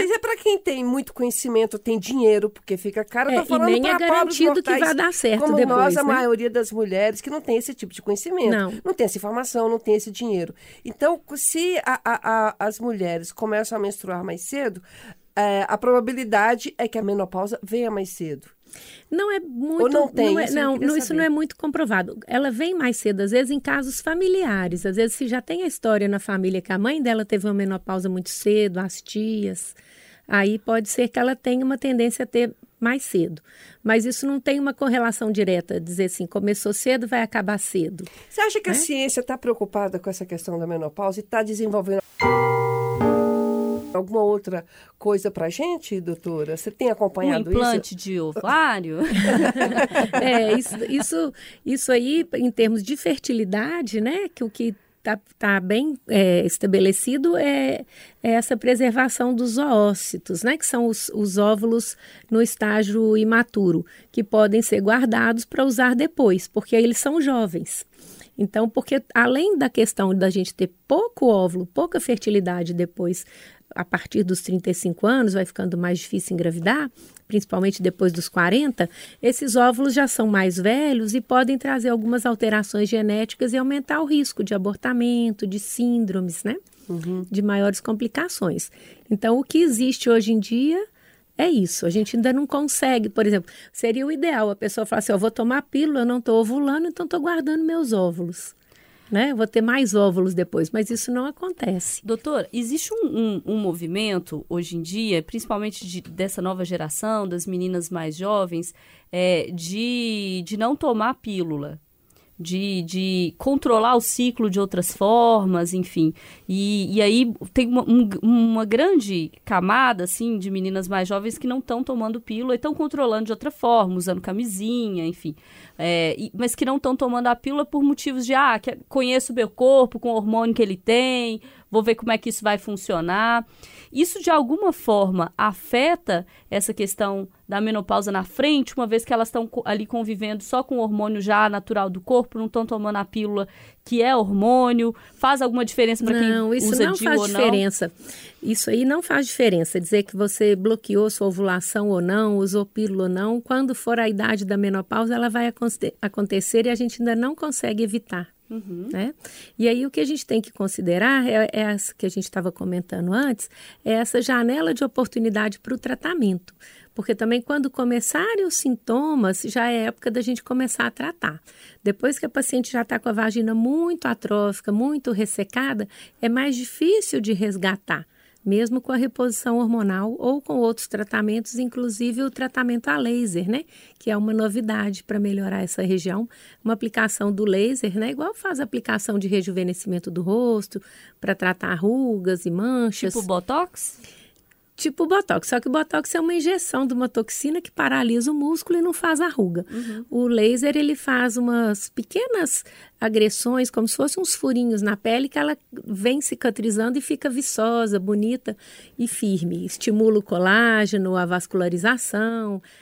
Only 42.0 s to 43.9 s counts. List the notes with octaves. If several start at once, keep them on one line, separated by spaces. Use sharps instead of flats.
B2 G4 A#4 B5 C7
A#3 D4 G#4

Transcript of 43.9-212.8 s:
alguma outra coisa para gente, doutora? Você tem Um acompanhado implante de ovário. É, isso, isso, isso aí, em termos de fertilidade, né, que o que está tá bem é, estabelecido é, é essa preservação dos zoócitos, né, que são os, os óvulos no estágio imaturo, que podem ser guardados para usar depois, porque eles são jovens. Então, porque além da questão da gente ter pouco óvulo, pouca fertilidade depois, a partir dos 35 anos, vai ficando mais difícil engravidar, principalmente depois dos 40, esses óvulos já são mais velhos e podem trazer algumas alterações genéticas e aumentar o risco de abortamento, de síndromes, né? De maiores complicações. Então, o que existe hoje em dia é isso. A gente ainda não consegue, por exemplo, seria o ideal a pessoa falar assim: eu vou tomar pílula, eu não estou ovulando, então estou guardando meus óvulos. Né? Vou ter mais óvulos depois, mas isso não acontece. Doutor, existe um, um- um movimento hoje em dia, principalmente de- dessa nova geração, das meninas mais jovens, é, de, de não tomar pílula. De, de controlar o ciclo de outras formas, enfim. E, e aí tem uma, um- uma grande camada, assim, de meninas mais jovens que não estão tomando pílula e estão controlando de outra forma, usando camisinha, enfim. É, e- mas que não estão tomando a pílula por motivos de, ah, que, conheço o meu corpo com o hormônio que ele tem, vou ver como é que isso vai funcionar. Isso, de alguma forma, afeta essa questão da menopausa na frente, uma vez que elas estão ali convivendo só com o hormônio já natural do corpo, não estão tomando a pílula que é hormônio? Faz alguma diferença para quem Não, isso usa não DIU faz ou não? diferença. Isso aí não faz diferença. Dizer que você bloqueou sua ovulação ou não, usou pílula ou não, quando for a idade da menopausa, ela vai aconte- acontecer e a gente ainda não consegue evitar. Né? E aí o que a gente tem que considerar é, é essa que a gente estava comentando antes, é essa janela de oportunidade para o tratamento. Porque também quando começarem os sintomas, já é época da gente começar a tratar. Depois que a paciente já está com a vagina muito atrófica, muito ressecada, é mais difícil de resgatar. Mesmo com a reposição hormonal ou com outros tratamentos, inclusive o tratamento a laser, né? Que é uma novidade para melhorar essa região. Uma aplicação do laser, né? Igual faz a aplicação de rejuvenescimento do rosto, para tratar rugas e manchas. Tipo Botox? Tipo Botox. Só que o Botox é uma injeção de uma toxina que paralisa o músculo e não faz a ruga. Uhum. O laser, ele faz umas pequenas agressões, como se fossem uns furinhos na pele, que ela vem cicatrizando e fica viçosa, bonita e firme. Estimula o colágeno, a vascularização,